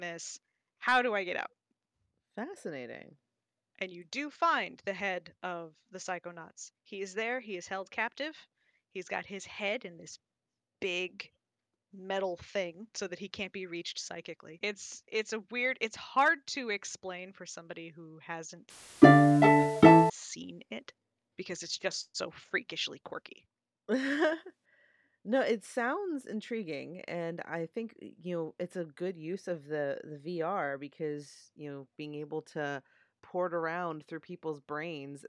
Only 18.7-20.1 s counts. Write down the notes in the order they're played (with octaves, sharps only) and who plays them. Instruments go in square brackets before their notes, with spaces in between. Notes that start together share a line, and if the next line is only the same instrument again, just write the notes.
[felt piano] D3 [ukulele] G4 D5 F5
[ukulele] A4 E5 A5
[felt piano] E3 [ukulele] A4 E5 A5